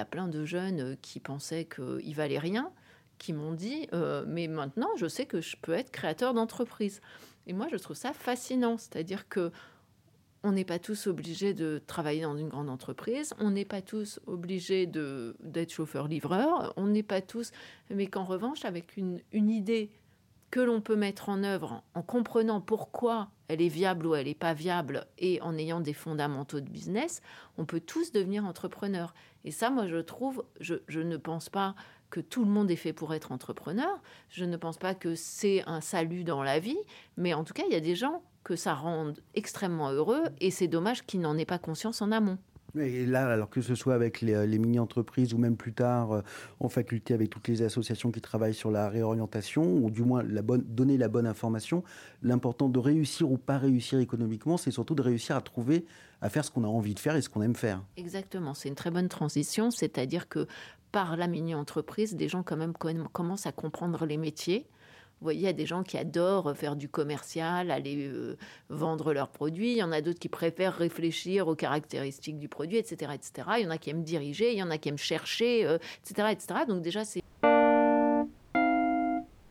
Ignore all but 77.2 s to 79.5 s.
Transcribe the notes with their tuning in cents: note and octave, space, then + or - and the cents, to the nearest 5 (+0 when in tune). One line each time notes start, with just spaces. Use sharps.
A#3 +0 D4 +0
C4 +0 D#4 +30 F5 +0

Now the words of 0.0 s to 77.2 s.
plein de jeunes qui pensaient qu'il valait rien, qui m'ont dit euh, Mais maintenant, je sais que je peux être créateur d'entreprise. Et moi, je trouve ça fascinant. C'est-à-dire que on n'est pas tous obligés de travailler dans une grande entreprise, on n'est pas tous obligés d'être chauffeur-livreur, on n'est pas tous, mais qu'en revanche, avec une, une idée que l'on peut mettre en œuvre en comprenant pourquoi elle est viable ou elle n'est pas viable et en ayant des fondamentaux de business, on peut tous devenir entrepreneurs. Et ça, moi, je trouve, je, je ne pense pas que tout le monde est fait pour être entrepreneur. Je ne pense pas que c'est un salut dans la vie, mais en tout cas, il y a des gens que ça rend extrêmement heureux et c'est dommage qu'ils n'en aient pas conscience en amont. Et là, alors que ce soit avec les, euh, mini-entreprises ou même plus tard euh, en faculté avec toutes les associations qui travaillent sur la réorientation, ou du moins la bonne, donner la bonne information, l'important de réussir ou pas réussir économiquement, c'est surtout de réussir à trouver, à faire ce qu'on a envie de faire et ce qu'on aime faire. Exactement, c'est une très bonne transition, c'est-à-dire que par la mini-entreprise, des gens quand même commencent à comprendre les métiers, vous voyez, il y a des gens qui adorent faire du commercial, aller euh, vendre leurs produits. Il y en a d'autres qui préfèrent réfléchir aux caractéristiques du produit, etc., etc. Il y en a qui aiment diriger, il y en a qui aiment chercher, etc., euh, etc. Donc déjà, c'est